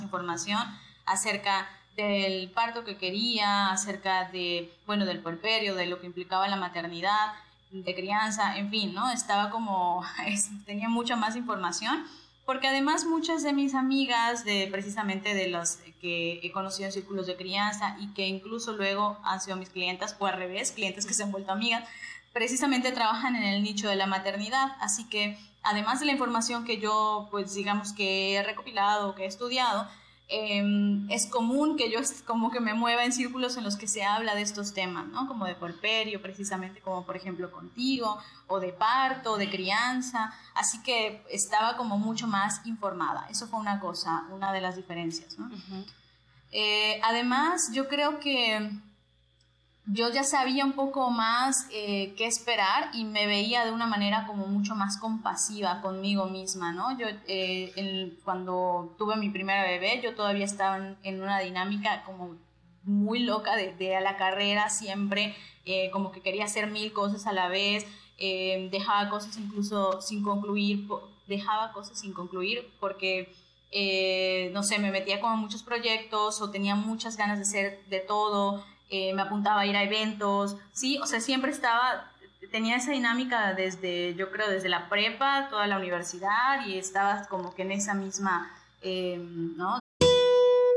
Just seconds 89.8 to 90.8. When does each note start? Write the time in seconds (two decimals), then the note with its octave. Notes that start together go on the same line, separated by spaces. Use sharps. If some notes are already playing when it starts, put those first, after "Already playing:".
90.01 B4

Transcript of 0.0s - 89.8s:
información acerca del parto que quería, acerca de, bueno, del puerperio, de lo que implicaba la maternidad de crianza, en fin, ¿no? Estaba como, tenía mucha más información, porque además muchas de mis amigas, de precisamente de las que he conocido en círculos de crianza y que incluso luego han sido mis clientas, o al revés, clientes que se han vuelto amigas, precisamente trabajan en el nicho de la maternidad, así que además de la información que yo, pues digamos que he recopilado, que he estudiado, Em, es común que yo como que me mueva en círculos en los que se habla de estos temas, ¿no? Como de porperio, precisamente como por ejemplo contigo, o de parto, de crianza, así que estaba como mucho más informada. Eso fue una cosa, una de las diferencias, ¿no? eh, además, yo creo que yo ya sabía un poco más eh, qué esperar y me veía de una manera como mucho más compasiva conmigo misma, ¿no? Yo eh, cuando tuve mi primera bebé, yo todavía estaba en, una dinámica como muy loca de, de, a la carrera, siempre eh, como que quería hacer mil cosas a la vez, eh, dejaba cosas incluso sin concluir, dejaba cosas sin concluir porque, eh, no sé, me metía con muchos proyectos o tenía muchas ganas de hacer de todo, me apuntaba a ir a eventos, sí, o sea, siempre estaba tenía esa dinámica desde, yo creo, desde la prepa, toda la universidad y estaba como que en esa misma ¿no?